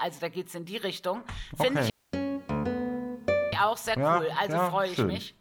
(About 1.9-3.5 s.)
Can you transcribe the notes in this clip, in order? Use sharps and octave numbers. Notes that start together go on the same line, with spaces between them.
C#4
D2
B3
D5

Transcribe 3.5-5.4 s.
ich auch sehr Ja, cool. Also ja, freue ich schön. mich.